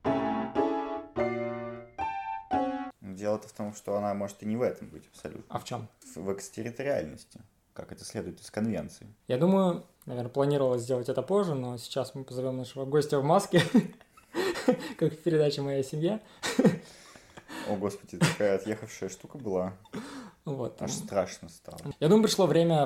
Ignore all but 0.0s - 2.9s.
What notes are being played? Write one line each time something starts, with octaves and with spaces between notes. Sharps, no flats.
C2 A2 A3 C#4 E5 G#5
C#4 D4 E4 G#4 A4
A#2 F#4 D5 C7
G5 A5
C4 C#4 F#5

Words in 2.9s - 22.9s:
Дело-то в том, что она может и не в этом быть абсолютно. А в чем? В в экстерриториальности, как это следует из конвенции. Я думаю, наверное, планировалось сделать это позже, но сейчас мы позовем нашего гостя в маске, как в передаче «Моя семья». О, господи, такая отъехавшая штука была. Вот. Аж страшно стало. Я думаю, пришло время